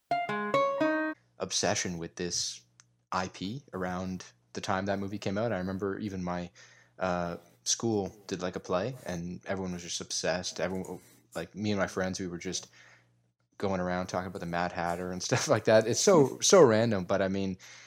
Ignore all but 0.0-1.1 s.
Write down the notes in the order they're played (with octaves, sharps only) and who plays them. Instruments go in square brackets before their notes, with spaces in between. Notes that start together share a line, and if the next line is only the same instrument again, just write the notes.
[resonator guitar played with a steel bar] F5
G#3
C#5
D#4